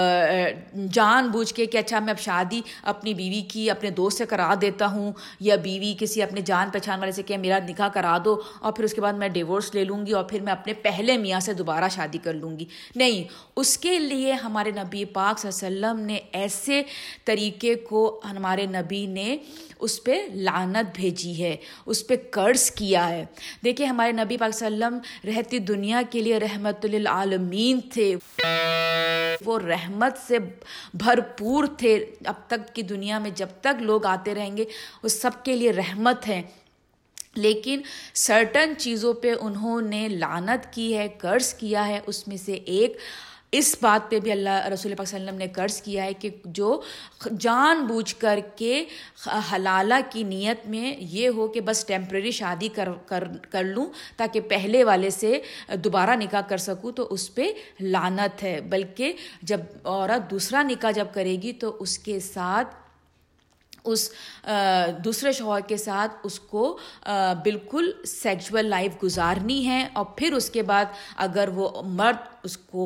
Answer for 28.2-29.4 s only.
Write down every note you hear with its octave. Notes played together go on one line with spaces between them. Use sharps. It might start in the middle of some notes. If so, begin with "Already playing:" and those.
B4 E5